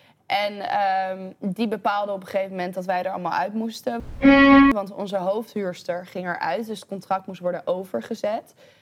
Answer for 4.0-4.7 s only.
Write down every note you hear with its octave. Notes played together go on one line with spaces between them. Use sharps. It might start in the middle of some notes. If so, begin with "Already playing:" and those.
C#4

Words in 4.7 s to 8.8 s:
Want onze hoofdhuurster ging eruit. Dus het contract moest worden overgezet.